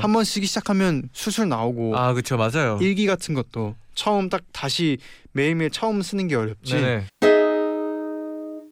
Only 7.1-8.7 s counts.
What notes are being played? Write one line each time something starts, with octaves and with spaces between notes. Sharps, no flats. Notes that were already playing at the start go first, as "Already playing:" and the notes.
D#4 G#4 D#5 E5